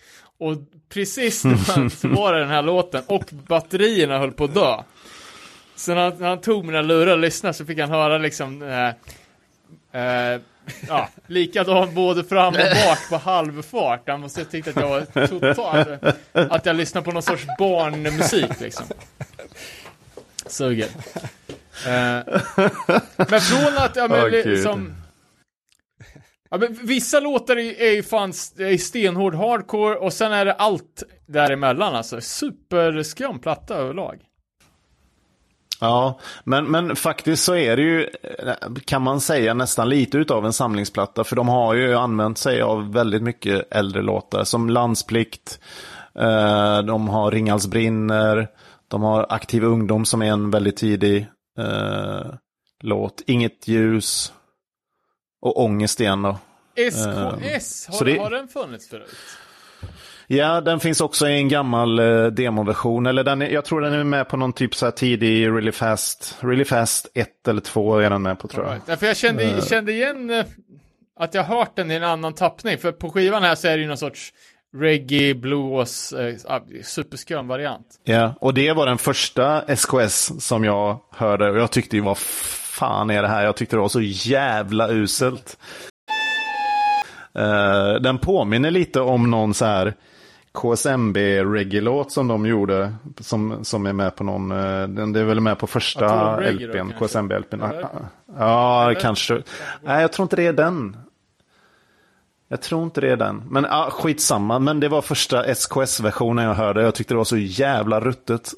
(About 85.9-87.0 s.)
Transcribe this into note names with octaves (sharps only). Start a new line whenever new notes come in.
A5
G#5